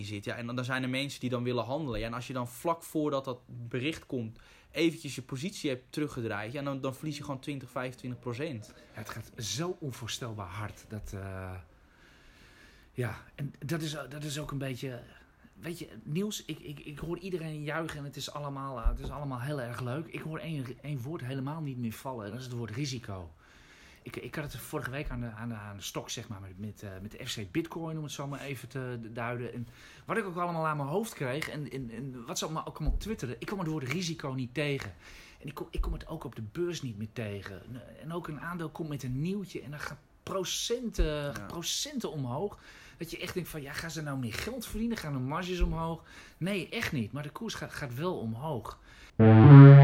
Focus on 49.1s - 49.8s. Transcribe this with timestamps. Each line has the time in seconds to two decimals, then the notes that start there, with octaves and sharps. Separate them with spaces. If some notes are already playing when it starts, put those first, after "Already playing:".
49.19 A2
49.44 D3
49.50 C#3